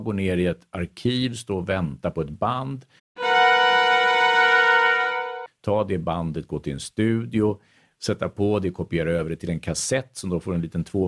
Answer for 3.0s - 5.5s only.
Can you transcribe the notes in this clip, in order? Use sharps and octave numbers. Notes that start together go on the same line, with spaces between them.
A#4 B4 F#5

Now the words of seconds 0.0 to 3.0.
gå ner i ett arkiv, stå och vänta på ett band,